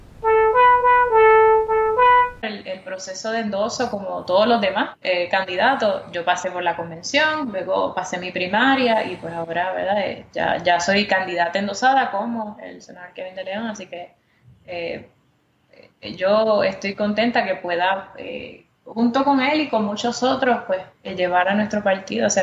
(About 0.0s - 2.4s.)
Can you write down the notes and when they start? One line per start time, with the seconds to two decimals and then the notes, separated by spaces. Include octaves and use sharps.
0.23 A4
0.53 B4
0.82 B4
1.10 A4
1.68 A4
1.96 B4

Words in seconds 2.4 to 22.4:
el, proceso de endoso como todos los demás eh, candidatos. Yo pasé por la convención, luego pasé mi primaria y pues ahora, ¿verdad? Eh, ya, ya soy candidata endosada como el senador Kevin de León, así que eh, yo estoy contenta que pueda, junto con él y con muchos otros, pues llevar a nuestro partido hacia